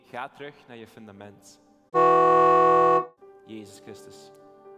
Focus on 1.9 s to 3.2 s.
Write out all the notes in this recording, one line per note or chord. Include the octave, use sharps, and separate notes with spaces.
E3 F#4